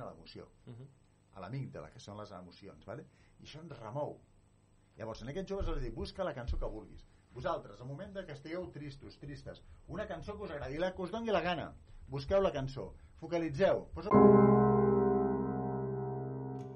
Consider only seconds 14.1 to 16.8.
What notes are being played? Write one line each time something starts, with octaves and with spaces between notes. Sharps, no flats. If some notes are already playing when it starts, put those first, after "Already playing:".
C2 G#3 C6